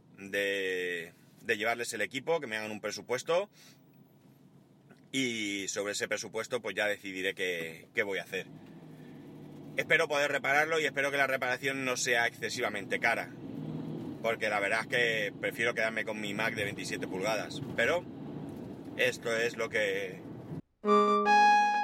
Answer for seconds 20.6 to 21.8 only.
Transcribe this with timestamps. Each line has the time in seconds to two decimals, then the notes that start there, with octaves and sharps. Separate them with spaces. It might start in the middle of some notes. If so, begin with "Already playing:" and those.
20.85 G#3 D6
21.26 G#5